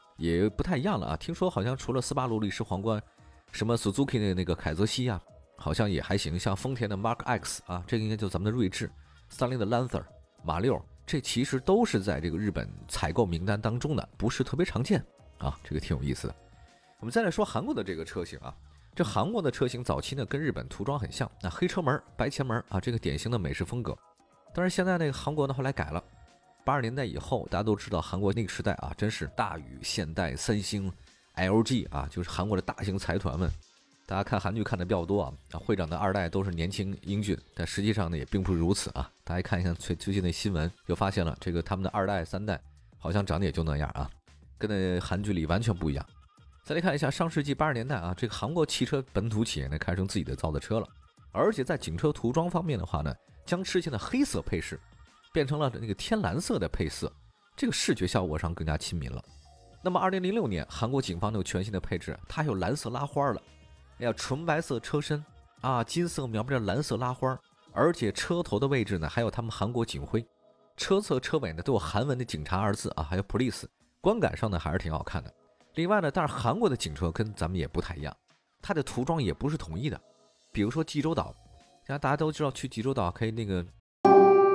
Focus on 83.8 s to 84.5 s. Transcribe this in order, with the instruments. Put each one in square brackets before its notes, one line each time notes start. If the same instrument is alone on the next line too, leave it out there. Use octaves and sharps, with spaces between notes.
[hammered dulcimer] G4